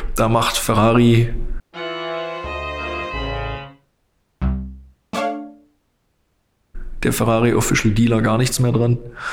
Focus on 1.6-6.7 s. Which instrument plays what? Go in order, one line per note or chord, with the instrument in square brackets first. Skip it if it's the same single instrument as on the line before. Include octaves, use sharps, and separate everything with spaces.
[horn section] E3 [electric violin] F4 F#5
[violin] C5
[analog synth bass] D2 [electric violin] D#5
[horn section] G2 A#3 F4
[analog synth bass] A1 [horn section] C#3 [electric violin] B5
[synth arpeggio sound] C2
A3 D4 C#5 F5